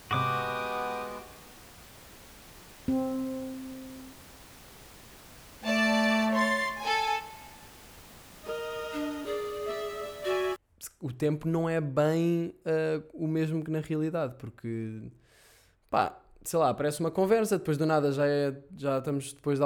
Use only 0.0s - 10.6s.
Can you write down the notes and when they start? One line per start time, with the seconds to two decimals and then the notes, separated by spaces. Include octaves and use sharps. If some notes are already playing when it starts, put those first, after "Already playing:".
0.11 G#2 C3 G#3 B3 F#4 G4 D6 D#6
2.88 C4
5.64 A3 D5 A5
6.33 C#5 C6 A6
6.80 A4 G#5
8.45 A#4 D#5
8.93 D4
9.26 G#4 D5
9.66 D5 E5
10.25 F#4 D5 E5 G#5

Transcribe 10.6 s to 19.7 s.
o tempo não é bem uh, o mesmo que na realidade, porque pá, sei lá, aparece uma conversa, depois do nada já, é, já estamos depois do